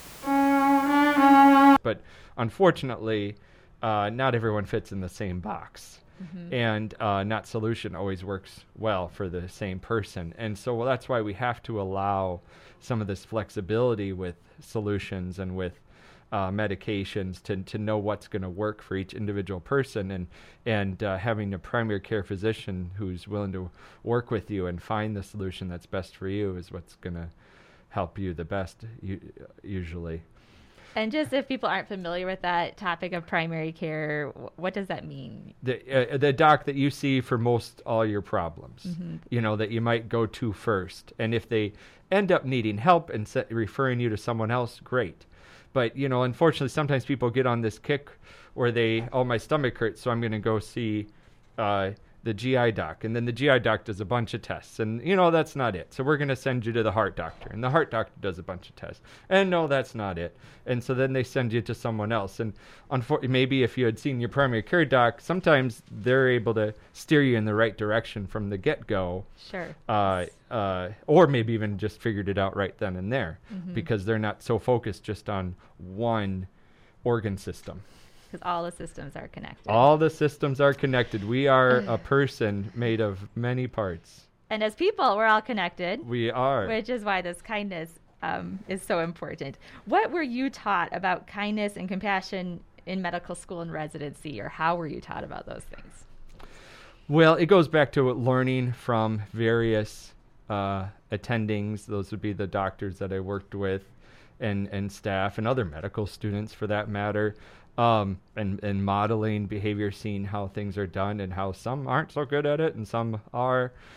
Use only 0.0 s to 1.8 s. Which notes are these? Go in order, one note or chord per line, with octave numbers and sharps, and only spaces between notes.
C#4
D4
C#4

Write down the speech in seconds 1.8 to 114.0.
But unfortunately, uh, not everyone fits in the same box. Mm-hmm. And uh, not solution always works well for the same person. And so well, that's why we have to allow some of this flexibility with solutions and with uh, medications to, to know what's going to work for each individual person and and uh, having a primary care physician who's willing to work with you and find the solution that's best for you is what's going to help you the best usually and just if people aren't familiar with that topic of primary care, what does that mean? The uh, the doc that you see for most all your problems, mm-hmm. you know, that you might go to first, and if they end up needing help and set, referring you to someone else, great. But you know, unfortunately, sometimes people get on this kick where they, oh, my stomach hurts, so I'm going to go see uh, the GI doc, and then the GI doc does a bunch of tests, and you know that's not it. So we're going to send you to the heart doctor, and the heart doctor does a bunch of tests, and no, that's not it. And so then they send you to someone else, and unfor- maybe if you had seen your primary care doc, sometimes they're able to steer you in the right direction from the get go. Sure. Uh, uh, or maybe even just figured it out right then and there, mm-hmm. because they're not so focused just on one organ system because all the systems are connected. All the systems are connected. We are a person made of many parts. And as people, we're all connected. We are. Which is why this kindness um, is so important. What were you taught about kindness and compassion in medical school and residency, or how were you taught about those things? Well, it goes back to learning from various uh, attendings. Those would be the doctors that I worked with and, and staff and other medical students for that matter um, and and modeling behavior, seeing how things are done and how some aren't so good at it and some are.